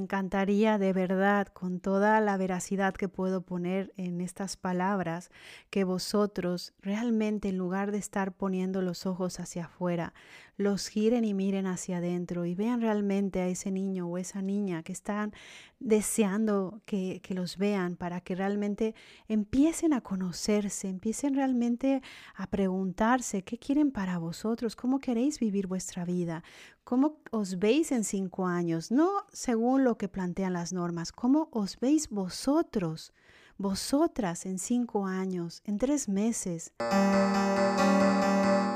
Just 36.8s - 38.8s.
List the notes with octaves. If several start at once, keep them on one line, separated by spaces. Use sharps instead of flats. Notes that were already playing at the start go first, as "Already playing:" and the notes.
Already playing: A#2
G3
A#2
G3
A#2
G3 C#4
A#2
G3
A#2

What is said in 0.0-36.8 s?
encantaría de verdad, con toda la veracidad que puedo poner en estas palabras, que vosotros realmente en lugar de estar poniendo los ojos hacia afuera, los giren y miren hacia adentro y vean realmente a ese niño o esa niña que están deseando que, que los vean para que realmente empiecen a conocerse, empiecen realmente a preguntarse qué quieren para vosotros, cómo queréis vivir vuestra vida, cómo os veis en cinco años, no según lo que plantean las normas, cómo os veis vosotros, vosotras en cinco años, en tres meses,